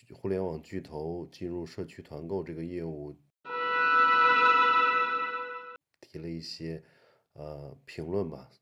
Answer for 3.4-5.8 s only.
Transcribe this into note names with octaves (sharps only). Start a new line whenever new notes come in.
B4 E6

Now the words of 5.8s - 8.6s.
提了一些呃评论吧。